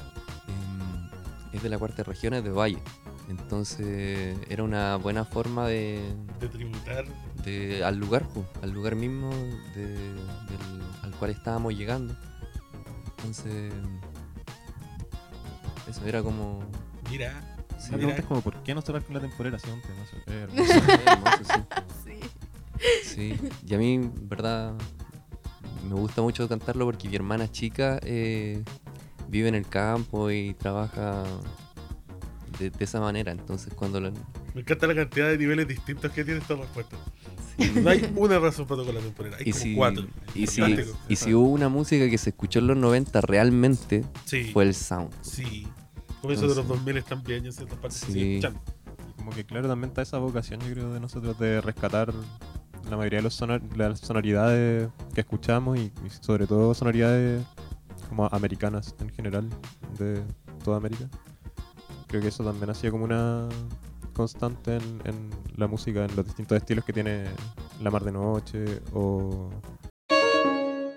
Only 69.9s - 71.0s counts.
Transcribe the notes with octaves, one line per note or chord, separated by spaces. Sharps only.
D#4 C#5
A#4
D#4
C#4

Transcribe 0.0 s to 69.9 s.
em, es de la cuarta región, es de Valle. Entonces era una buena forma de, De tributar. de- al lugar, po, al lugar mismo de- del- al cual estábamos llegando. Entonces, eso era como... Mira. Sí, La mira. pregunta es como, ¿por qué no cerrar con la temporera? Sí, un temazo. Es hermoso. hermoso, sí. Sí. Sí, y a mí, en verdad, me gusta mucho cantarlo porque mi hermana chica eh, vive en el campo y trabaja de, de esa manera. Entonces, cuando la, Me encanta la cantidad de niveles distintos que tiene esta respuesta. sí. No hay una razón para tocar la temporera. Hay y, como si, cuatro. y, si, y si hubo una música que se escuchó en los 90 realmente, Sí. fue el sound. Sí. Como eso de los Entonces- 2000 también en ciertas partes se Sí. sigue escuchando. Como que claro, también está esa vocación, yo creo, de nosotros de rescatar la mayoría de los sonor- las sonoridades que escuchamos y, sobre todo sonoridades como americanas en general, de toda América. Creo que eso también ha sido como una constante en, la música, en los distintos estilos que tiene La Mar de Noche o,